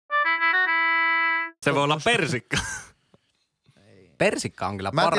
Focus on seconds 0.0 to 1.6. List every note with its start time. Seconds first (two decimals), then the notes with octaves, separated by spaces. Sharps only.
0.12 D5
0.25 E4
0.40 E4
0.53 F#4
0.67 E4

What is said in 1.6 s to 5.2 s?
Se voi olla persikka. Persikka on kyllä Mä parempi.